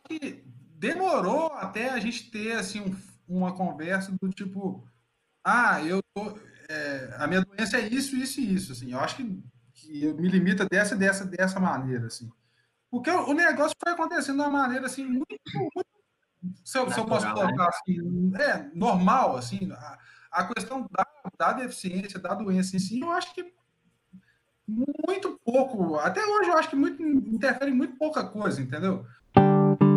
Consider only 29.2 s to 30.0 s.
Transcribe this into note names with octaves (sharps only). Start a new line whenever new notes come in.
D3 G3 D4 G4
D3 G3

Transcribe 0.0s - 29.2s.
que demorou até a gente ter assim um, uma conversa do tipo, ah, eu tô, é, a minha doença é isso, isso e isso, assim, eu acho que, que me limita dessa, dessa, dessa maneira, assim. Porque o, o negócio foi acontecendo de uma maneira, assim, muito, muito se, eu, se eu posso colocar né? assim, é normal, assim, a, a questão da, da deficiência, da doença em si, eu acho que muito pouco, até hoje eu acho que muito, interfere muito pouca coisa, entendeu?